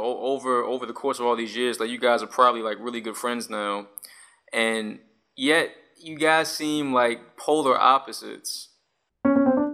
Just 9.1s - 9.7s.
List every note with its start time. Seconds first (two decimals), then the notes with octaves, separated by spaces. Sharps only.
9.25 C#4
9.36 C#4
9.46 C4
9.57 D4